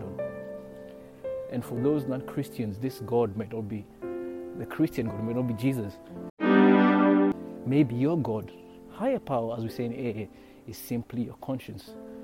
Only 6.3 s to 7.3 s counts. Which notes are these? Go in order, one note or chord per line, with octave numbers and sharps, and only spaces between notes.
G3 B3 D4 D#4
D4